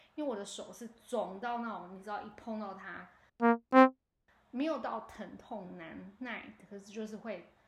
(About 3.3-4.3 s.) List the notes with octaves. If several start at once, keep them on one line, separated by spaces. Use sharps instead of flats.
A#3
C4